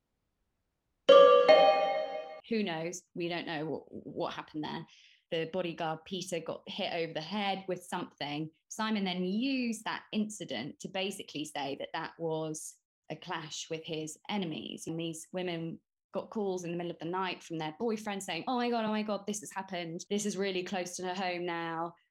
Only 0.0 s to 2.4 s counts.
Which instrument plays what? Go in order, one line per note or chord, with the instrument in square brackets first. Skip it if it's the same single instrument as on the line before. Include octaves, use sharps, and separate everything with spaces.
[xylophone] B4 D6 [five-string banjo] C#5
[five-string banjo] D#5 [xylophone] G5